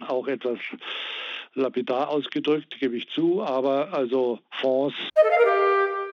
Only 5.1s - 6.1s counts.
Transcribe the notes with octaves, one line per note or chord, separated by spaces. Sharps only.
D#5
A4
F5
A#4
G4